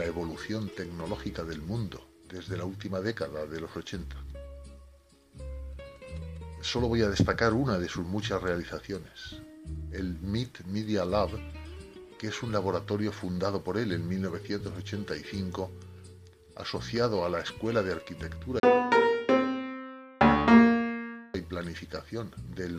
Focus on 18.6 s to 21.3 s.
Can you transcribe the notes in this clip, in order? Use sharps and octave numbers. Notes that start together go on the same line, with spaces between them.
B3
A#4
C4
D2
A#3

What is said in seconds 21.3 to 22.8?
y Planificación del